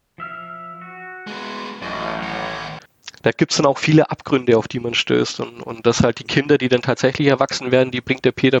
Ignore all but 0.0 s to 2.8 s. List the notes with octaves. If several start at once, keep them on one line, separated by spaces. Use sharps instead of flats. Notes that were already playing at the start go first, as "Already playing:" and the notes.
F3 E5 F6
F#4
G#3 B3
A1 F#2 D5 D#5 C#6
D#2 C#5 F#5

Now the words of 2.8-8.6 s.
Da gibt es dann auch viele Abgründe, auf die man stößt. Und, und dass halt die Kinder, die dann tatsächlich erwachsen werden, die bringt der Peter